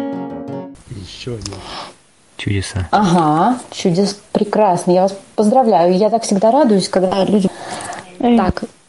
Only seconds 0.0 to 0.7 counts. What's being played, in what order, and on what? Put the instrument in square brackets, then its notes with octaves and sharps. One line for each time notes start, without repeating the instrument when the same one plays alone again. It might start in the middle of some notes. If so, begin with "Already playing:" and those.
Already playing: [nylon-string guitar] A#3 C#4
C#3 F#3
E2
C#3 F#3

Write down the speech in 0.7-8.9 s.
Еще один. Чудеса. Ага, чудес, прекрасно. Я вас поздравляю. Я так всегда радуюсь, когда люди... Так,